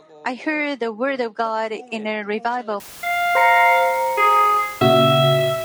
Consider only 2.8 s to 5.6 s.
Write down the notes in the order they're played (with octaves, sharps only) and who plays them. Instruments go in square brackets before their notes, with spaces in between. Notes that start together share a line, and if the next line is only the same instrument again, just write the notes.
[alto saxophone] F5
[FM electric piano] C5 A#5 C#7
[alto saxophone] G#4
[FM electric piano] A#2 C#3 F#4 [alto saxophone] E5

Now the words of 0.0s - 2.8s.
I heard the Word of God in a revival